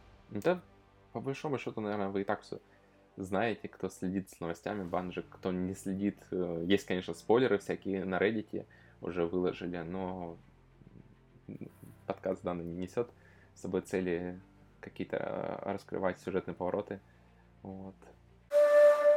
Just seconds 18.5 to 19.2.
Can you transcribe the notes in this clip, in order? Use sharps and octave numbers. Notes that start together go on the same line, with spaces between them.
D5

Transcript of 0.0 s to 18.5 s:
Да, по большому счету, наверное, вы и так все знаете, кто следит с новостями Банжи, кто не следит. Э, есть, конечно, спойлеры всякие на Reddit уже выложили, но подкаст данный не несет с собой цели какие-то э, раскрывать сюжетные повороты вот,